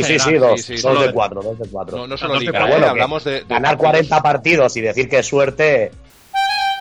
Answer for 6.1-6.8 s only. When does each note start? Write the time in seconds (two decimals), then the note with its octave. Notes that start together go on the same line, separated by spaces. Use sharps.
6.34 G5
6.48 G#5
6.58 G5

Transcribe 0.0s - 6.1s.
sí, general. sí, dos, Sí, sí, dos solo de cuatro, dos de cuatro. No, no Dos solo Liga, cuatro. ¿eh? Pero bueno, hablamos de, de ganar partidos. 40 partidos y decir que es suerte.